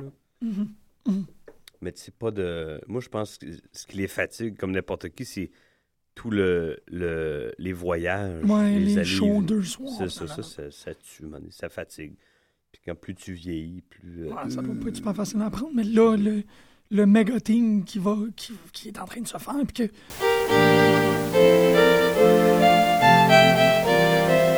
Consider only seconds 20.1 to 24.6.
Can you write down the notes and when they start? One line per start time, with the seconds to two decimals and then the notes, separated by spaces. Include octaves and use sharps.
20.19 G4 A#4
20.48 A2 E3 A#3 D4 G4 A#4
21.31 F3 C4 E4 A4 C5
21.73 A#4 D5
22.15 F3 A3 D4 F4 A4 C5
22.58 D5 F5
23.00 C3 F3 A3 F5 A5
23.28 E5 G5
23.56 E5 G5
23.84 E3 G3 C4 F4 A#4 D5
24.26 C5 E5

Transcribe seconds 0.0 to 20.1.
Là. Mhm. Mhm. Mais tu sais pas de. Moi, je pense que ce qui les fatigue, comme n'importe qui, c'est tout le, le les voyages. Ouais, les shows deux soirs, C'est ça, ça, ça, ça tue, man, ça fatigue. Puis quand plus tu vieillis, plus. euh, Ouais, ça doit pas être super facile à apprendre, mais là, le, le méga team qui, va, qui, qui est en train de se faire, puis